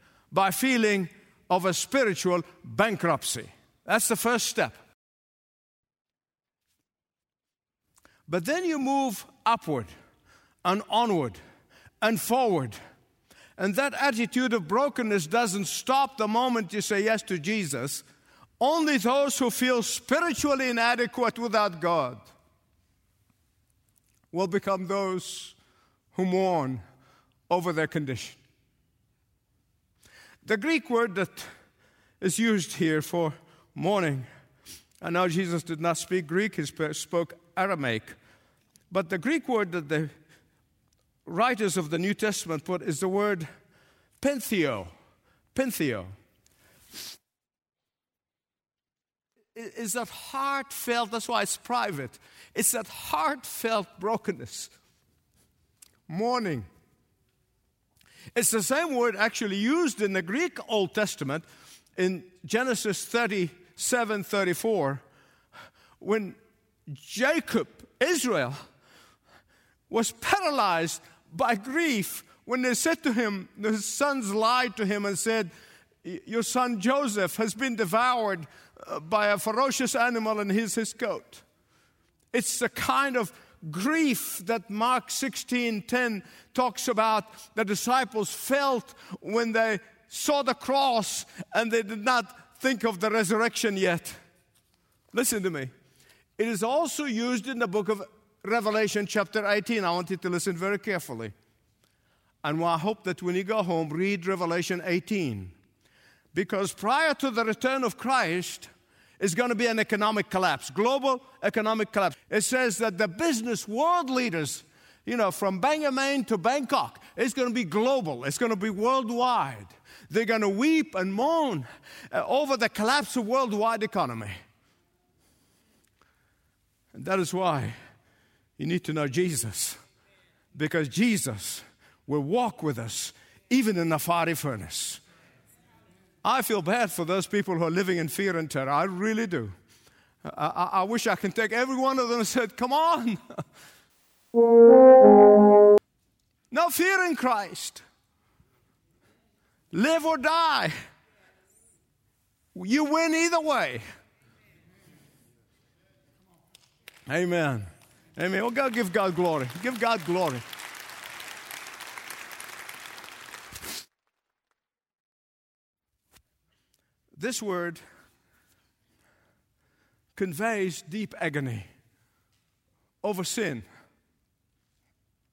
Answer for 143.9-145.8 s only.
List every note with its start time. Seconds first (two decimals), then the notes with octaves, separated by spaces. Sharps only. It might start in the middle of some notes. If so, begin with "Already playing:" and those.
144.35 A#3
144.69 C4
145.02 G#3
145.36 G#3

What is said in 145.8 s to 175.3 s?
no fear in Christ. Live or die. You win either way. Amen. Amen. Well, oh, God, give God glory. Give God glory. This word conveys deep agony over sin.